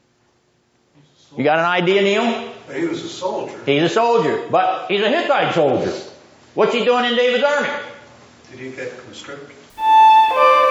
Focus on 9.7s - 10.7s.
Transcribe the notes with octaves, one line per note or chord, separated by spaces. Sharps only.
A5
C5 D5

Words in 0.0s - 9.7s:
You got an idea, Neil? He was a soldier. He's a soldier, but he's a Hittite soldier. What's he doing in David's army? Did he get conscripted?